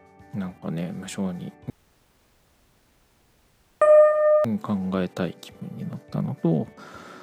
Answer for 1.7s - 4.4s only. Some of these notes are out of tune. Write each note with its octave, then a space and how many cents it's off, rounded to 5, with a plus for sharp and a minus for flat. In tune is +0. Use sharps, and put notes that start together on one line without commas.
D#5 -45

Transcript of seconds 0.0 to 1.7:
なんかね無性に